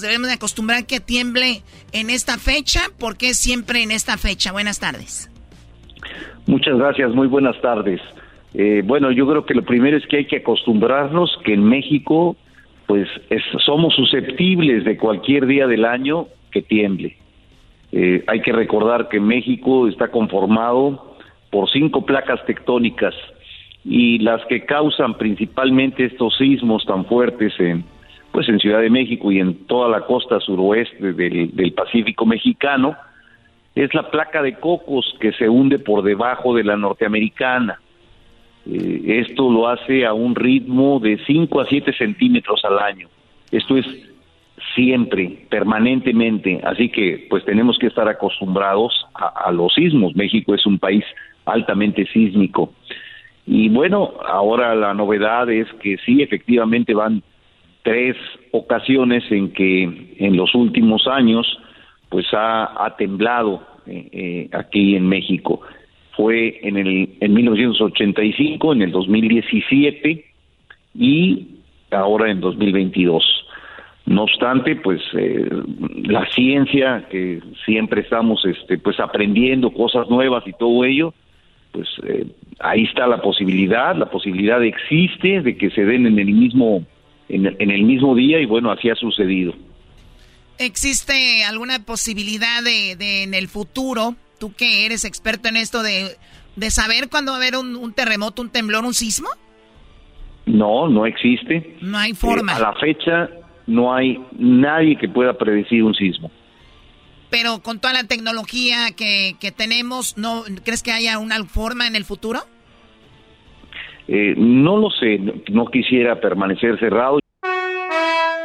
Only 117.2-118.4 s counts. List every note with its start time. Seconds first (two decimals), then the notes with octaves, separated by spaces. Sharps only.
117.44 F#4
117.90 E4